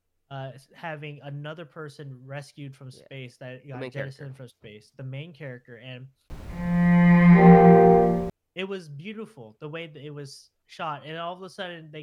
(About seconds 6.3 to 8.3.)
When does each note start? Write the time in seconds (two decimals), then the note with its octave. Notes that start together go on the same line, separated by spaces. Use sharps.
6.53 F3
7.34 A#2 G4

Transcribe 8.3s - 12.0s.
it was beautiful the way that it was shot and all of a sudden they